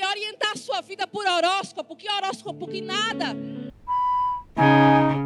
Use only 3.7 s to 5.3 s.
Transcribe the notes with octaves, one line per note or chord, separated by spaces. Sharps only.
B5
C#3 D#4 G#5